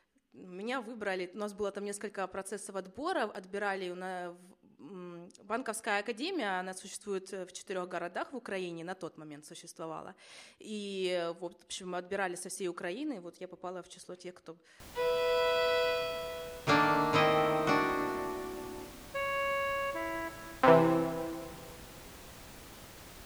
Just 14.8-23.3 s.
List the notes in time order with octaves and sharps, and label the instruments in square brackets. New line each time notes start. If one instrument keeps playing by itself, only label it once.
[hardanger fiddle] B4 E5
[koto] D#3 A3 A#3 D4
D#3 C4 E4 D#5
D4 F#4
[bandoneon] C#5
E4
[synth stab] C3 E3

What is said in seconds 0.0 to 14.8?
меня выбрали, у нас было там несколько процессов отбора, отбирали на банковская академия, она существует в четырех городах в Украине, на тот момент существовала. И, в общем, отбирали со всей Украины, вот я попала в число тех, кто